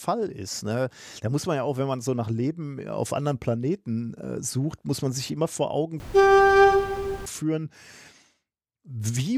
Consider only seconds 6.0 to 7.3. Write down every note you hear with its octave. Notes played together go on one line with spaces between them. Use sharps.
G4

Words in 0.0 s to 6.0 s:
Fall ist, ne, da muss man ja auch, wenn man so nach Leben auf anderen Planeten äh, sucht, muss man sich immer vor Augen